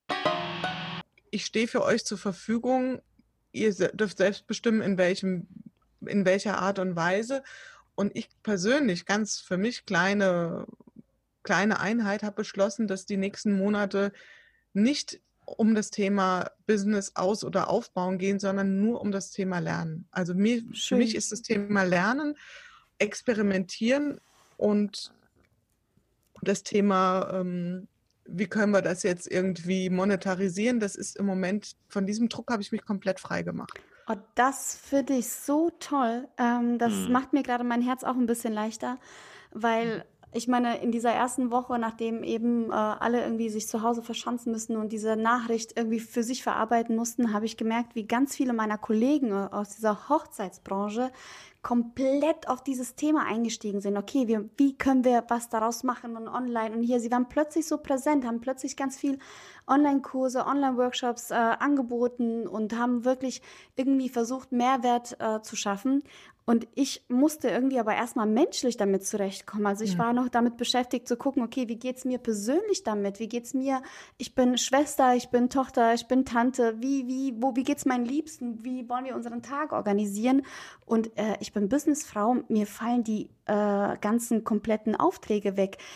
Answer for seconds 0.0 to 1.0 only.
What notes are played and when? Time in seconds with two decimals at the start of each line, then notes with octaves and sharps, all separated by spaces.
0.10 C#4 F#4 G4 G#5
0.25 E3 F#3 F4 D#5 B5
0.64 F#5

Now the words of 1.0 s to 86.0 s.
ich stehe für euch zur Verfügung. Ihr dürft selbst bestimmen, in welchem, in welcher Art und Weise. Und ich persönlich, ganz für mich kleine, kleine Einheit, habe beschlossen, dass die nächsten Monate nicht um das Thema Business aus- oder aufbauen gehen, sondern nur um das Thema Lernen. Also mir, für mich ist das Thema Lernen, experimentieren und das Thema ähm, wie können wir das jetzt irgendwie monetarisieren? Das ist im Moment, von diesem Druck habe ich mich komplett frei gemacht. Oh, das finde ich so toll. Ähm, das mhm. macht mir gerade mein Herz auch ein bisschen leichter, weil ich meine, in dieser ersten Woche, nachdem eben äh, alle irgendwie sich zu Hause verschanzen müssen und diese Nachricht irgendwie für sich verarbeiten mussten, habe ich gemerkt, wie ganz viele meiner Kollegen äh, aus dieser Hochzeitsbranche komplett auf dieses Thema eingestiegen sind. Okay, wir, wie können wir was daraus machen und online und hier, sie waren plötzlich so präsent, haben plötzlich ganz viel Online-Kurse, Online-Workshops äh, angeboten und haben wirklich irgendwie versucht, Mehrwert äh, zu schaffen. Und ich musste irgendwie aber erstmal menschlich damit zurechtkommen. Also ich ja. war noch damit beschäftigt zu gucken, okay, wie geht's mir persönlich damit? Wie geht's mir? Ich bin Schwester, ich bin Tochter, ich bin Tante. Wie, wie, wo, wie geht's meinen Liebsten? Wie wollen wir unseren Tag organisieren? Und äh, ich bin Businessfrau. Mir fallen die äh, ganzen kompletten Aufträge weg.